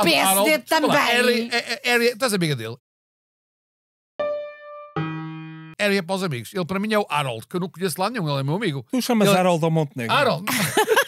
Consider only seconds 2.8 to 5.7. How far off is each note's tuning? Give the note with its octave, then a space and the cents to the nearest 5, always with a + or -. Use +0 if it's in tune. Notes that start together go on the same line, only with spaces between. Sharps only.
D5 +5
D#3 +40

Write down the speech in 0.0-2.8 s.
do PSD Harold. Desculpa lá, também. Harry, é- é- Harry, estás amiga dele?